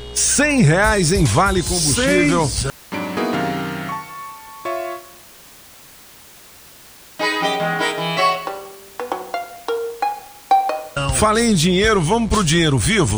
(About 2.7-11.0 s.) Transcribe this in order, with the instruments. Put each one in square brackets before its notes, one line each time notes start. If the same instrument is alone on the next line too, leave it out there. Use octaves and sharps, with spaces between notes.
[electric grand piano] F2 G#2 F#3 D4 D7
A#3 B3 D#4 E4 F#4 G#4
F#2 C3 D#3 A#4 F5 F6
A5 C#6
F4 C#5 E5 C#6
[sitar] D#4 G#4 B4
F#2 G4 D#5
E2 G#3
D#4 E4 A#4
E3
F#4 C#5 E5
[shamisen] G3
B3
F#3
F5
A#4
G#5
G5
D#5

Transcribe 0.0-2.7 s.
100 reais em vale combustível.